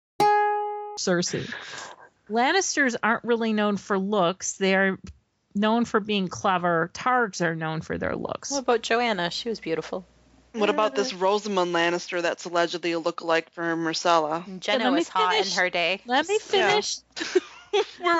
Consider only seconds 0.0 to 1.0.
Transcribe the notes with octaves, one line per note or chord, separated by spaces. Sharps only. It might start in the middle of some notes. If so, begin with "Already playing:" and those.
G#4